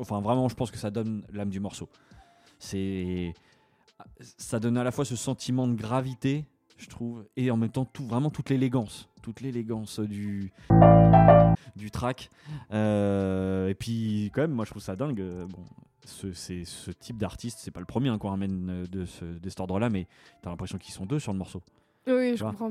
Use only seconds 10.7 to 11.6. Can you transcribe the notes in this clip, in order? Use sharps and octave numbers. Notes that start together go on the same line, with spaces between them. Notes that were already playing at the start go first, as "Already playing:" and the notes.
Already playing: A1 A2 E3
D5 F5
E5 G5
D5 F5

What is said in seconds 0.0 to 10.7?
Enfin, vraiment, je pense que ça donne l'âme du morceau. C'est, ça donne à la fois ce sentiment de gravité, je trouve, et en même temps tout, vraiment toute l'élégance, toute l'élégance du,